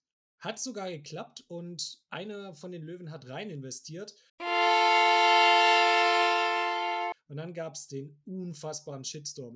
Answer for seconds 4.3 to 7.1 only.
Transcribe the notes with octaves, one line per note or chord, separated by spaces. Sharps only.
F4 A4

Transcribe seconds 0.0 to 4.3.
Hat sogar geklappt und einer von den Löwen hat rein investiert